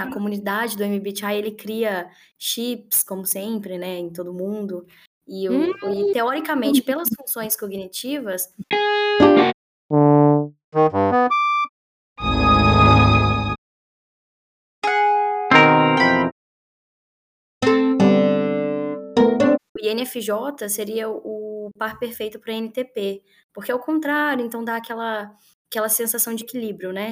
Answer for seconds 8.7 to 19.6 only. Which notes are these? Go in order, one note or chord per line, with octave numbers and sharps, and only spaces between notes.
G#4
D4 F4 G4
A#3 F#4
D3
D#3
G2
B3
D6
G#1 D2 G#5 D#6
G#4 F#5
B2 D#3 C4 A#4
F2 B2 E3 G5 B5
C4 A4
D3 G3 B3
A3 B3 A#4
C4 D4 C#5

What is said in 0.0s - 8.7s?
A comunidade do MBTI, ele cria chips, como sempre, né? Em todo mundo. E, o- e, teoricamente, pelas funções cognitivas,